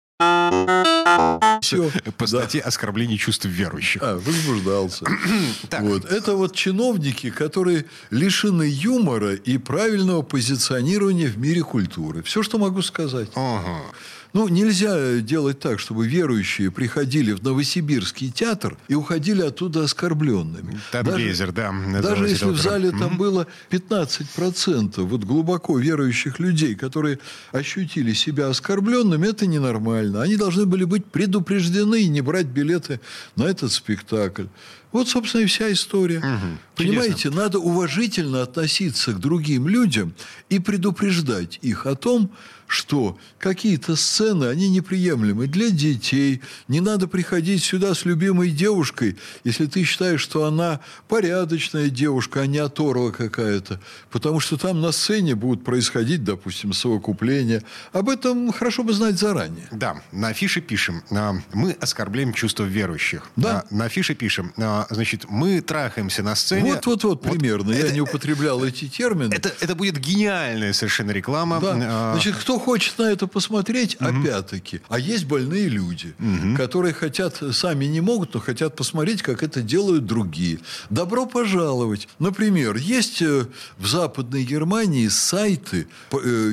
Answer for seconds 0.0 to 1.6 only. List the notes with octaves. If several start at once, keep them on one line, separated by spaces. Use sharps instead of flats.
F3
F#2
F#3
E4
F3
E2
A3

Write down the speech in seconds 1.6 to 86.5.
всё. по Да. статье оскорбление чувств верующих. А, возбуждался. Вот. Это вот чиновники, которые лишены юмора и правильного позиционирования в мире культуры. Все, что могу сказать. Ага. Ну, нельзя делать так, чтобы верующие приходили в Новосибирский театр и уходили оттуда оскорбленными. Табгейзер, да, Даже если в зале там было 15% вот глубоко верующих людей, которые ощутили себя оскорбленными, это ненормально. Они должны были быть предупреждены и не брать билеты на этот спектакль. Вот, собственно, и вся история. Понимаете, надо уважительно относиться к другим людям и предупреждать их о том, что какие-то сцены, они неприемлемы для детей. Не надо приходить сюда с любимой девушкой, если ты считаешь, что она порядочная девушка, а не оторва какая-то. Потому что там на сцене будут происходить, допустим, совокупления. Об этом хорошо бы знать заранее. Да, на афише пишем. а, Мы оскорбляем чувства верующих. Да. А, На афише пишем. А, Значит, мы трахаемся на сцене. Вот-вот-вот, примерно. Я это- не употреблял эти термины. Это, это будет гениальная совершенно реклама. Да. А, Значит, кто хочет на это посмотреть, опять-таки. А есть больные люди, которые хотят, сами не могут, но хотят посмотреть, как это делают другие. Добро пожаловать. Например, есть э, в Западной Германии сайты, э,